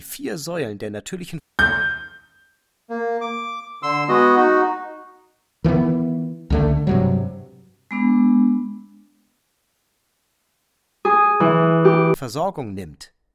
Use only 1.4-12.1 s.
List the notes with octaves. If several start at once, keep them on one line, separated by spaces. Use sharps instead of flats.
G6
A#3
D6
D3 C6 E6
G#3 B3 F#4 D#5
D#4 F#4
D#3 E3 G#3 B3
C#2 D3 A3
G2 C3 F#3
G#3 B3 D4
G#4
E3
G4